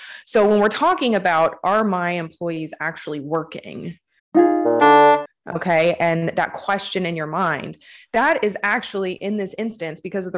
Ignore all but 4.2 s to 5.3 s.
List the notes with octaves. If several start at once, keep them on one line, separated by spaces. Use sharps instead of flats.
D#4 F4 G#4
A#2
D3 D4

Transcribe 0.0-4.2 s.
So when we're talking about are my employees actually working?